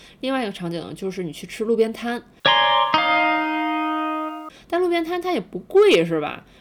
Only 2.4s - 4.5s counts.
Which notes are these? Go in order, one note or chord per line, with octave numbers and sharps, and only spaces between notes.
C#5 D5 G#5 A#5 C6
D#4 F5